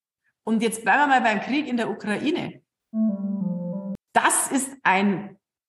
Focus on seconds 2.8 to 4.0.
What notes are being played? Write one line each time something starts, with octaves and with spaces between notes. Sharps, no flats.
A3
G3
G3
F3
F3
G3